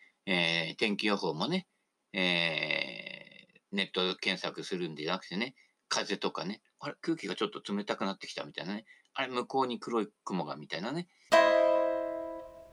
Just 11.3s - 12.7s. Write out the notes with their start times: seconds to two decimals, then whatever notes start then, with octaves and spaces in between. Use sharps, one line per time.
11.32 E4 C5 D#5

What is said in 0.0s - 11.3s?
えー、天気予報もね、えー、ネット検索するんじゃなくてね、風とかね、あれ、空気がちょっと冷たくなってきたみたいなね、あれ、向こうに黒い雲がみたいなね、